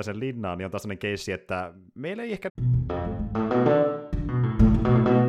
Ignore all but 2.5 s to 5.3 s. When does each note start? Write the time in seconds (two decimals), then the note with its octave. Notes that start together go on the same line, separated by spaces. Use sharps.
2.58 B2
2.73 E2
2.89 F2
3.05 G#2
3.19 G#2
3.35 A2
3.51 B2
3.66 D3
4.13 D3
4.28 B2
4.43 A2
4.59 A2
4.74 A2
4.85 B2
4.95 A2
5.06 B2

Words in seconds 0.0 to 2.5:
sen linnaan, niin on taas sellainen keissi, että meillä ei ehkä